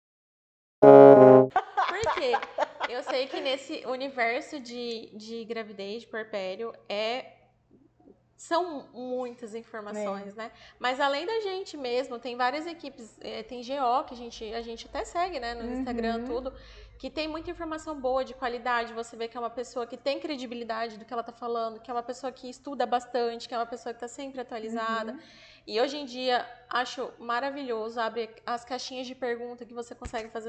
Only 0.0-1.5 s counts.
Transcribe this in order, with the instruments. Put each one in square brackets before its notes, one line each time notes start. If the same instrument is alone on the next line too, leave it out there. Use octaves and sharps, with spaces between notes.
[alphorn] C#3 [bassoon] G#3
[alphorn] C3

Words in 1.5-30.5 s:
Por quê? Eu sei que nesse universo de, de gravidez, de porpério, é são muitas informações, é. né? Mas além da gente mesmo, tem várias equipes, é, tem GO que a gente, a gente até segue, né, no uhum. Instagram, tudo, que tem muita informação boa, de qualidade. Você vê que é uma pessoa que tem credibilidade do que ela tá falando, que é uma pessoa que estuda bastante, que é uma pessoa que tá sempre atualizada. Uhum. E hoje em dia, acho maravilhoso, abre as caixinhas de pergunta que você consegue fazer